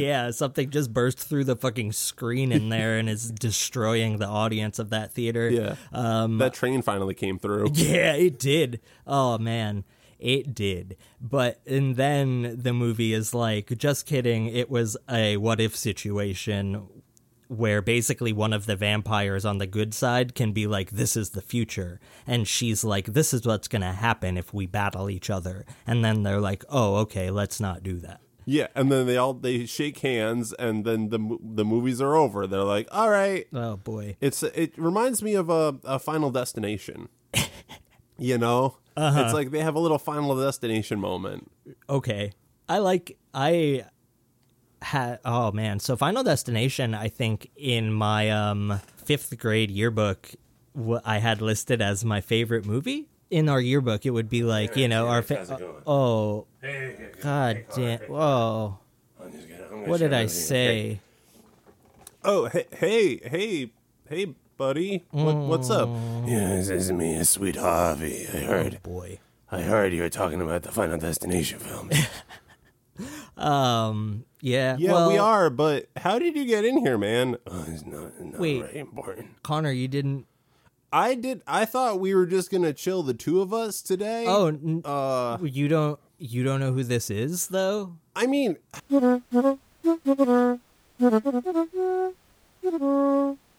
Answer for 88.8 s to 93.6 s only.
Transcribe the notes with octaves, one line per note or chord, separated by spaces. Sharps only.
C#4
B3
B3
C#4
E4
C#4
C#4
B3
B3
A3
C#4
B3
F#4
E4
F#4
F#4
E4
C#4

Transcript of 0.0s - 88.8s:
yeah, something just burst through the fucking screen in there and is destroying the audience of that theater. yeah. Um, that train finally came through. Yeah, it did. Oh man, it did. But and then the movie is like, just kidding. It was a what if situation where basically one of the vampires on the good side can be like, this is the future. And she's like, this is what's going to happen if we battle each other. And then they're like, oh, okay, let's not do that. Yeah, and then they all they shake hands, and then the the movies are over. They're like, "All right." Oh boy. It's it reminds me of a, a Final Destination. you know, uh-huh. it's like they have a little Final Destination moment. okay i like i had oh man. So final destination i think in my um fifth grade yearbook i had listed as my favorite movie. In our yearbook it would be like you know our fa- oh god damn whoa. What did i say? Oh, hey, hey, hey, hey, buddy, what, what's up? Yeah, this is me, sweet Harvey. I heard, boy. I heard you were talking about the Final Destination film. um yeah Yeah, well, we are, but how did you get in here, man? oh, it's not, not Wait. very important. connor you didn't I did. I thought we were just gonna chill, the two of us today. oh n- uh, you don't you don't know who this is though I mean,